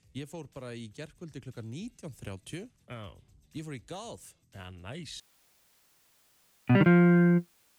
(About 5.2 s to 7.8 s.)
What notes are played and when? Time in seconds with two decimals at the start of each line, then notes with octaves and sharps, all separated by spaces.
6.69 B2
6.75 G3
6.80 D#3
6.86 F3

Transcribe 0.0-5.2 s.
Ég fór bara í gerkvöldi klukka 19.30. Já. Ég fór í golf. Já, næs.